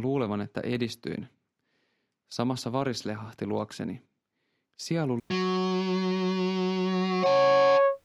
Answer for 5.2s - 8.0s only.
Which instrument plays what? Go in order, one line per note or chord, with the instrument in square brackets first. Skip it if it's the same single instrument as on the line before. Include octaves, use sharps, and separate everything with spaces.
[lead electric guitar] F#3
[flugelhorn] C#5 [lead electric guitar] F#5 A5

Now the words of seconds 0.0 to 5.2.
luulevan, että edistyin. Samassa varis lehahti luokseni. Sielu